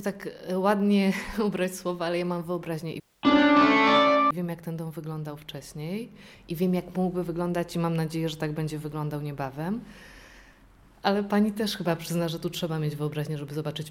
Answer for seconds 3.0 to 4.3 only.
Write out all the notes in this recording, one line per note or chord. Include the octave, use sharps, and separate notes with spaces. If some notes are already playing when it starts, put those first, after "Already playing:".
C#4 D4
A3
D5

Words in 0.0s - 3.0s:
tak ładnie ubrać słowa, ale ja mam wyobraźnię i